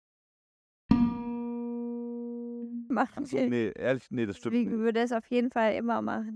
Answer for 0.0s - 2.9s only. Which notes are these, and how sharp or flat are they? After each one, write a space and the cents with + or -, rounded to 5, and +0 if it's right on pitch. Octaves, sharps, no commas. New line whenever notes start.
A#3 +35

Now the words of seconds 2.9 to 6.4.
machen will. Nee, ehrlich, nee, das stimmt Deswegen nicht. würde es auf jeden Fall immer machen.